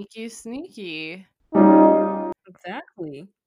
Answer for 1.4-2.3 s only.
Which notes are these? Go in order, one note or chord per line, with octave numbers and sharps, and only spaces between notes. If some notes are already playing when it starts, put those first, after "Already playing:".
G3 C#4 D#4 F4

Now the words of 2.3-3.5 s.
Exactly.